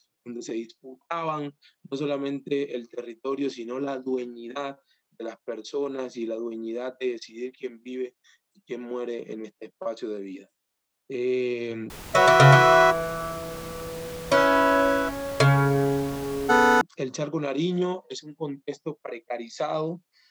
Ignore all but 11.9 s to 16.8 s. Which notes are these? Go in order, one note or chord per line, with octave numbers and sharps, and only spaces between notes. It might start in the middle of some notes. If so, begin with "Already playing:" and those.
F#3 F#4 B4 E5
E3
C#3
E3
C#4 E4 B4 E5
C#3
B3 A4 F#5